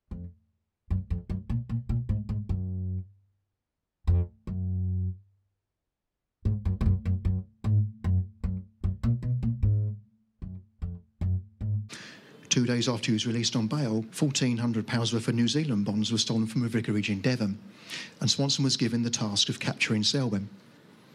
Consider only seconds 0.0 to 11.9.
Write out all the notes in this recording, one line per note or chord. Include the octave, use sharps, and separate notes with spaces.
F2
F#2
F2
F#2
A#2
A#2
A#2
G#2
G#2
F#2
F2
F#2
G#2
F#2
G#2
F#2
F#2
F#2
G#2
F#2
F#2
F#2
A#2
B2
A#2
G#2
F#2
F2
F#2
G#2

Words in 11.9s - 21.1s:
Two days after he was released on bail, £1,400 worth of New Zealand bonds were stolen from a vicarage in Devon, and Swanson was given the task of capturing Selwyn.